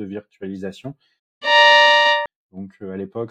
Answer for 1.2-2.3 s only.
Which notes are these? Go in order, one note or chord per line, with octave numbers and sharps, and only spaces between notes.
D5 A#5